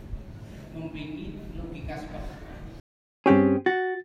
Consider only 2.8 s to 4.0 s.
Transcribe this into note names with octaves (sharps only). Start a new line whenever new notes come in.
G2 C4 C#4 G4 G#4
F#4 A6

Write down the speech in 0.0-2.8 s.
Membimbing logika seperti